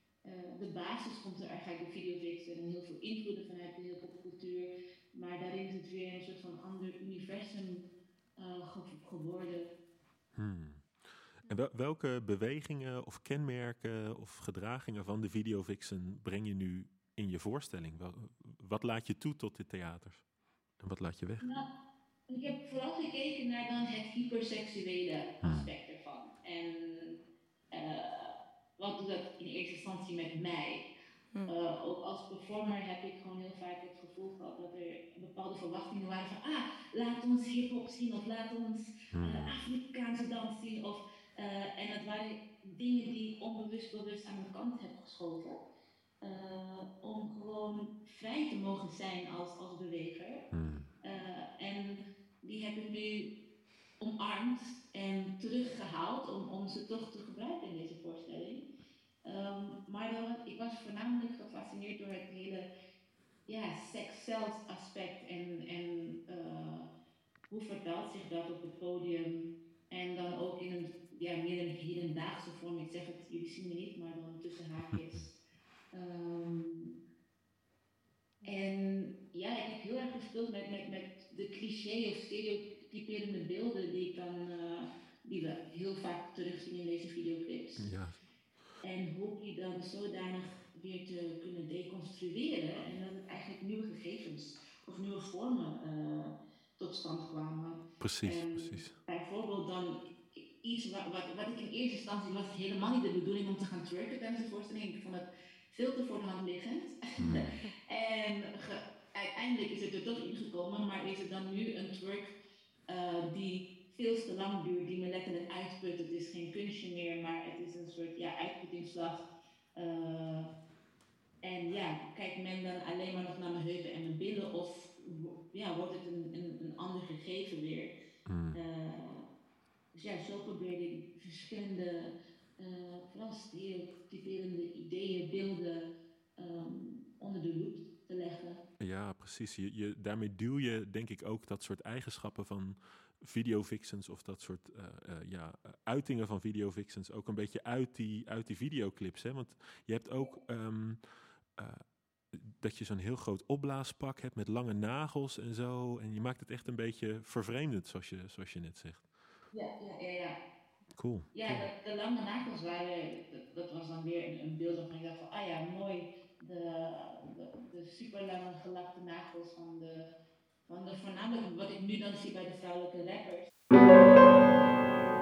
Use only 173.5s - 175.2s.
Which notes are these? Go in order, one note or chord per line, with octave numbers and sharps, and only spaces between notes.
B2 G3 B3
C#5
C5
C#5
C5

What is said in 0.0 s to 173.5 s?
uh, de basis komt er eigenlijk de videovids en heel veel invloeden vanuit de hele popcultuur. Maar daarin is het weer een soort van ander universum uh, geworden. Hmm. En welke bewegingen of kenmerken of gedragingen van de videovixen breng je nu in je voorstelling? Wat laat je toe tot de theaters? En wat laat je weg? Nou, ik heb vooral gekeken naar dan het hyperseksuele hmm. aspect ervan. En uh, wat doet dat in eerste instantie met mij? Uh, ook als performer heb ik gewoon heel vaak het gevoel gehad dat er bepaalde verwachtingen waren van ah, laat ons hip-hop zien of laat ons uh, Afrikaanse dans zien of uh, en dat waren dingen die ik onbewust bewust aan de kant heb geschoven. Uh, om gewoon vrij te mogen zijn als, als beweger. Hmm. Uh, en die heb ik nu omarmd en teruggehaald om, om ze toch te gebruiken in deze voorstelling. Um, maar dan, ik was voornamelijk gefascineerd door het hele ja, sex-zelf aspect en, en hoe vertaalt zich dat op het podium en dan ook in een ja, meer een hedendaagse vorm. Ik zeg het, jullie zien me niet, maar dan tussen haakjes. Um, en ja, ik heb heel erg gespeeld met, met, met de cliché of stereotyperende beelden die ik dan uh, die we heel vaak terugzien in deze videoclips. Ja. En hoop je dan zodanig weer te kunnen deconstrueren en dat het eigenlijk nieuwe gegevens of nieuwe vormen eh, tot stand kwamen. Precies, En precies. Bijvoorbeeld dan iets wat, wat, wat ik in eerste instantie was helemaal niet de bedoeling om te gaan twerken tijdens de voorstelling. Ik vond het veel te voor de hand liggend. en ge- uiteindelijk is het er toch ingekomen, maar is het dan nu een twerk eh, die veel te lang duurt, die me letterlijk uitput. Het is geen kunstje meer, maar het is een soort ja, uitputtingsslag. Eh, en ja, kijkt men dan alleen maar nog naar mijn heupen en mijn billen of ja, wordt het een, een, een ander gegeven weer? Hmm. Eh, ja, zo probeerde ik verschillende, eh vooral stereotyperende ideeën, beelden ehm, onder de loep te leggen. Ja, precies. Je, daarmee duw je denk ik ook dat soort eigenschappen van videovixens of dat soort eh, eh, ja, eh, uitingen van videovixens ook een beetje uit die, uit die videoclips. Hè? Want je hebt ook ehm, eh, dat je zo'n heel groot opblaaspak hebt met lange nagels en zo. En je maakt het echt een beetje vervreemdend, zoals je, zoals je net zegt. Ja, ja, ja. ja. Cool. Ja, de, de lange nagels waren, dat, dat was dan weer een, een beeld waarvan ik dacht van, ah ja, mooi, de, de, de super lange gelakte nagels van de, van de, voornamelijk wat ik nu dan zie bij de vrouwelijke rappers.